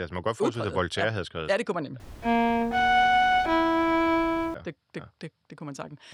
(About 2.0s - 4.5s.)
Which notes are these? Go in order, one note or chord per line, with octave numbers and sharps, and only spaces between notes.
A#3
F#5
E4